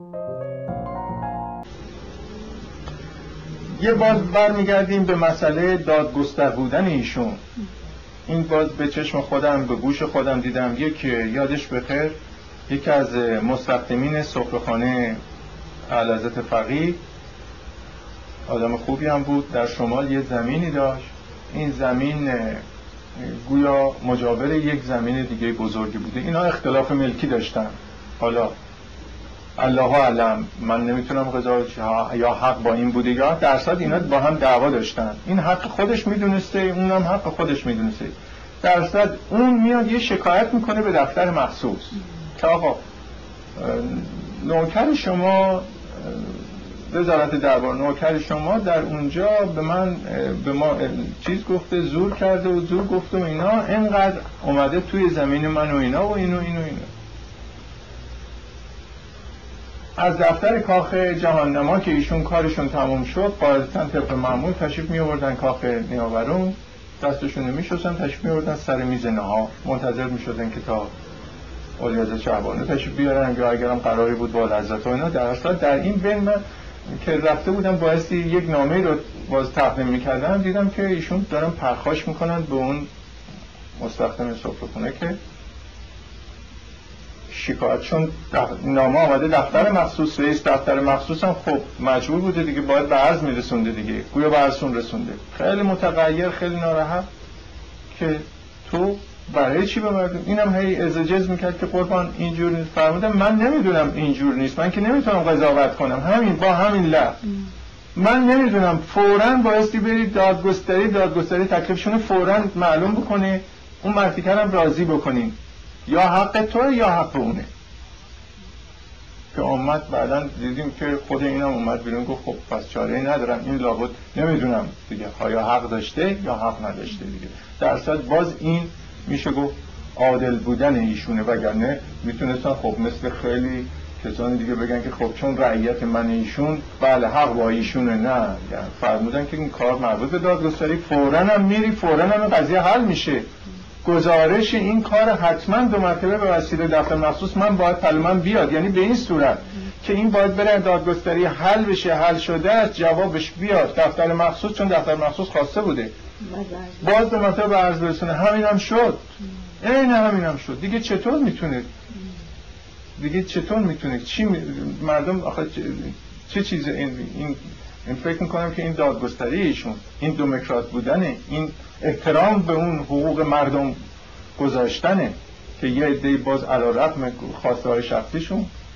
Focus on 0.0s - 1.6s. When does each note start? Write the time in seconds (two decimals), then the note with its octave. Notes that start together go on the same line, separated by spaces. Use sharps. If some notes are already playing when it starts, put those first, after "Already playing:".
Already playing: F3
0.13 C5 D#5
0.27 C3
0.41 C#5
0.68 A#1 C#5 F5
0.86 C6
0.95 F#5 A#5
1.09 A#1
1.17 A#5
1.22 F5 G#5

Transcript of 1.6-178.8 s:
یه باز برمیگردیم به مسئله دادگستر بودن ایشون. این باز به چشم خودم به گوش خودم دیدم. یک یادش بخیر یکی از مستخدمین سفرخانه علازت فقی آدم خوبی هم بود در شمال یه زمینی داشت. این زمین گویا مجاور یک زمین دیگه بزرگی بوده. اینا اختلاف ملکی داشتن. حالا الله علم من نمی‌تونم قضاوت یا حق با این بوده یا درصد اینا با هم دعوا داشتن. این حق خودش می‌دونسته اونم حق خودش می‌دونسته. درصد اون میاد یه شکایت می‌کنه به دفتر مخصوص. که آقا نوکر شما وزارت دربار نوکر شما در اونجا به من به ما چیز گفته زور کرده و زور گفته و اینا اینقدر اومده توی زمین من و اینا و اینو اینو اینو. از دفتر کاخ جهان نما که ایشون کارشون تموم شد قاعدتا طبق معمول تشریف می آوردن کاخ نیاورون. دستشون می شستن تشریف می آوردن سر میز نها. منتظر می شدن که تا اولیاز شعبانه تشریف بیارن یا اگرم قراری بود با لذت و اینا. در اصلا در این بین من که رفته بودم بایستی یک نامه رو باز تقدیم می‌کردم. دیدم که ایشون دارن پرخاش می‌کنن به اون مستخدم سفرخونه که شکایت چون نامه آمده دفتر مخصوص رئیس دفتر مخصوص هم خب مجبور بوده دیگه باید به عرض میرسونده دیگه. گویا به عرضون رسونده. خیلی متغیر خیلی ناراحت که تو برای چی به مردم؟ اینم هی ازجاز می‌کرد که قربان اینجور نیست. فرمودم من نمی‌دونم اینجور نیست. من که نمی‌تونم قضاوت کنم. همین با همین لفظ من نمی‌دونم. فورا بایستی برید دادگستری دادگستری تکلیفشون فورا معلوم بکنه اون مرتیکرم راضی بکنین. یا حق تو یا حق اونه. که اومد بعدا دیدیم که خود اینم اومد بیرون. گفت خب پس چاره ندارم. این لابد نمی‌دونم دیگه. یا حق داشته یا حق نداشته دیگه. در باز این میشه گفت عادل بودن ایشونه وگرنه می‌تونستن خب مثل خیلی کسانی دیگه بگن که خب چون رعیت من ایشون بله حق با ایشونه نه. یعنی فرمودن که این کار مربوط به دادگستری فورا هم میری فورا هم قضیه حل میشه. گزارش این کار حتما دو مرتبه به وسیله دفتر مخصوص من باید من بیاد. یعنی به این صورت. که این باید بره دادگستری حل بشه حل شده است جوابش بیاد. دفتر مخصوص چون دفتر مخصوص خواسته بوده. باز به به عرض برسونه همین هم شد. این همین هم شد. دیگه چطور می‌تونه؟ دیگه چطور می‌تونه؟ چی مردم آخه چه, چیز این, این این فکر می‌کنم که این دادگستری ایشون این دموکرات بودنه این احترام به اون حقوق مردم گذاشتنه که یه عده باز علا رقم خواسته های شخصیشون